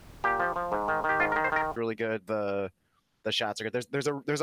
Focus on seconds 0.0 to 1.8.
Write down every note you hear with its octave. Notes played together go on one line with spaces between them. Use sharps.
A#2 G4
F3
F3
G#2
D#3
D#3
G4
G#2 F4
A#4
D#3
C5
D#3 A#4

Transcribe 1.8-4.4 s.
really good. The the shots are good. There's there's a there's